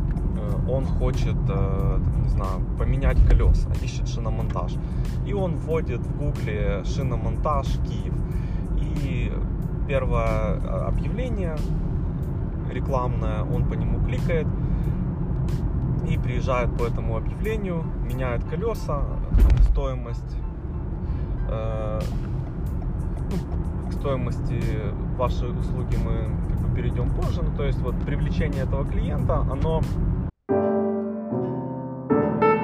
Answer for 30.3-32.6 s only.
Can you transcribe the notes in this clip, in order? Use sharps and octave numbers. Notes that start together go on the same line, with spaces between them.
G1 G2 D3 A3 G4
E2 C3 F#3
E1 E2 D3 A3 A4
A4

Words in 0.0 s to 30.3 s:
он хочет, не знаю, поменять колеса, ищет шиномонтаж. И он вводит в гугле шиномонтаж Киев. И первое объявление рекламное, он по нему кликает, и приезжают по этому объявлению, меняют колеса, стоимость э, ну, к стоимости вашей услуги мы как бы перейдем позже. Ну, то есть вот привлечение этого клиента, оно